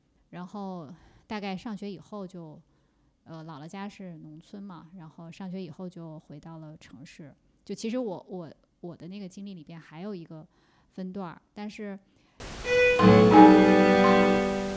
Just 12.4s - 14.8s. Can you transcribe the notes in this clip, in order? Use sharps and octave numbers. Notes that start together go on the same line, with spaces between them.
B4
B1 A2 F#3 C6
G3 B3 D#4 G#4 G#5
C6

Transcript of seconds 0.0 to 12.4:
然后大概上学以后就。呃，姥姥家是农村嘛，然后上学以后就回到了城市。就其实我我我的那个经历里边还有一个分段儿，但是